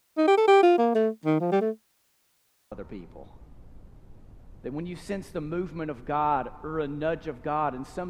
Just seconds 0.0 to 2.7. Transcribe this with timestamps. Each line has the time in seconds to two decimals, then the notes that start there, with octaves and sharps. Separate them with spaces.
0.18 D#4
0.28 G4
0.38 A4
0.48 G4
0.63 F4
0.78 A#3
0.95 A3
1.26 D#3
1.41 F3
1.51 G3
1.61 A3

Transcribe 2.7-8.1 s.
other people. That when you sense the movement of God or a nudge of God, and some